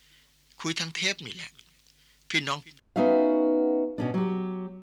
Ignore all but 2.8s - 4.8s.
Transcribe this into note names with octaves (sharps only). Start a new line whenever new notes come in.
B3 C#4 D#4 F#4 E5 F5
B2 C#4 D4
F#3 G4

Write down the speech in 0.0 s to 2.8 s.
คุยทั้งเทปนี่แหละพี่น้อง